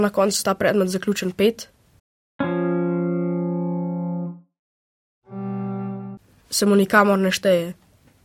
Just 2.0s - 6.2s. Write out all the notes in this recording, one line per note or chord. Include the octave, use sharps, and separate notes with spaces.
F3 C#4
B2 G3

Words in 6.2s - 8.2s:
se mu nikamor ne šteje